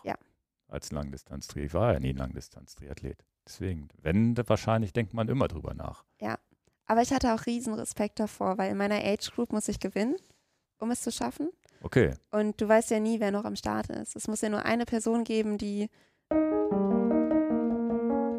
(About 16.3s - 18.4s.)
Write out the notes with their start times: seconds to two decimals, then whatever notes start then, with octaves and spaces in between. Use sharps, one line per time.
16.31 D#4
16.51 G#4
16.71 G3
16.91 A#3
17.11 D#4
17.31 D#4
17.50 A#3
17.70 A#3
17.90 A#3
18.10 C#4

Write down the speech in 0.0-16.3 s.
Ja. Als Langdistanz-Triathlet. Ich war ja nie Langdistanz-Triathlet. Deswegen, wenn, wahrscheinlich denkt man immer drüber nach. Ja. Aber ich hatte auch riesen Respekt davor, weil in meiner Age Group muss ich gewinnen, um es zu schaffen. Okay. Und du weißt ja nie, wer noch am Start ist. Es muss ja nur eine Person geben, die